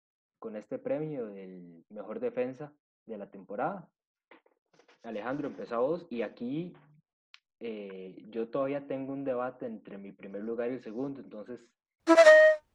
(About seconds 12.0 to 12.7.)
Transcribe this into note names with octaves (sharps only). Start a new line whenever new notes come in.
E4
E5
D#5